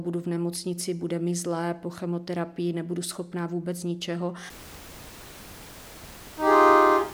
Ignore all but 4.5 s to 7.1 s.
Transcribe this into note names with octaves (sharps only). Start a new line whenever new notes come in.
D#4 F4 G4 G#4